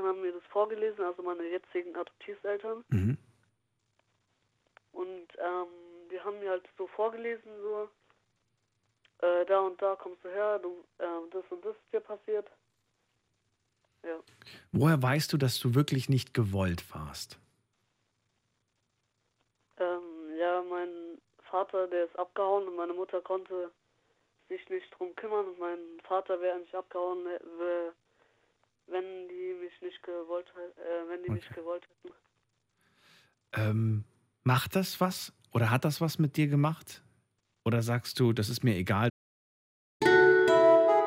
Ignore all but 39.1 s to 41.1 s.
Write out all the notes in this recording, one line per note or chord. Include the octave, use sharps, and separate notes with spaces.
F#4 A4
E4 E5
G#4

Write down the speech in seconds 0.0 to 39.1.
haben mir das vorgelesen, also meine jetzigen Adoptiveltern. Mhm. Und ähm, die haben mir halt so vorgelesen, so, äh, da und da kommst du her, du, ähm, das und das ist dir passiert. Ja. Woher weißt du, dass du wirklich nicht gewollt warst? Ähm, ja, mein Vater, der ist abgehauen und meine Mutter konnte sich nicht drum kümmern und mein Vater wäre nicht abgehauen, äh, wenn die mich nicht gewollt, äh, wenn die mich Okay. gewollt hätten. Ähm, macht das was? Oder hat das was mit dir gemacht? Oder sagst du, das ist mir egal,